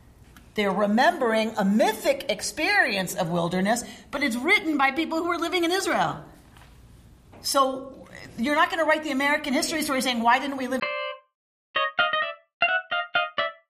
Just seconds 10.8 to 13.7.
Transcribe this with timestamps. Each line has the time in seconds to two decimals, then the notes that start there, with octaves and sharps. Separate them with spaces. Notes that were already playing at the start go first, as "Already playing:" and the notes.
10.82 C5 D5
11.76 C#5 D#5
11.99 D#5 F5
12.13 D#5
12.22 D5 E5
12.62 F5
12.68 E5 F#5
12.91 D#5 F5
13.15 D#5 F5
13.38 D5 E5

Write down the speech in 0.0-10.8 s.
They're remembering a mythic experience of wilderness, but it's written by people who were living in Israel. So you're not going to write the American history story saying, why didn't we live